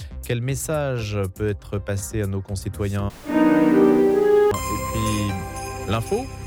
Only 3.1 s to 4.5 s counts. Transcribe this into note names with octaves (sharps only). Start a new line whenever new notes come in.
D#3 F#3 B3 D4 D#4
G4
G#4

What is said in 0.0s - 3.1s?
Quel message peut être passé à nos concitoyens?